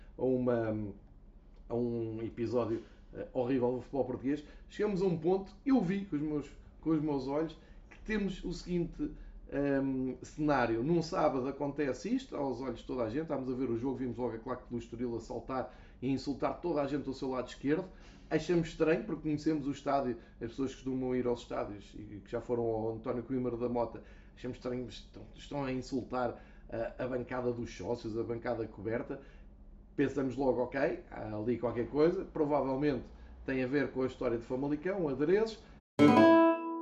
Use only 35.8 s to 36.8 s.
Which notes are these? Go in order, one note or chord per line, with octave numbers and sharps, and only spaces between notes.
D3
B3
E4